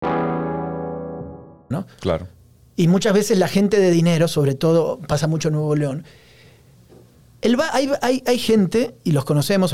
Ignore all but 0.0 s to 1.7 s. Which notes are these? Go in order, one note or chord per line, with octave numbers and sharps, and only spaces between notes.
E2 G3 B3 C#4 G#4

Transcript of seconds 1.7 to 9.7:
no? Claro. Y muchas veces la gente de dinero, sobre todo, pasa mucho en Nuevo León. El va- hay, hay- hay gente, y los conocemos,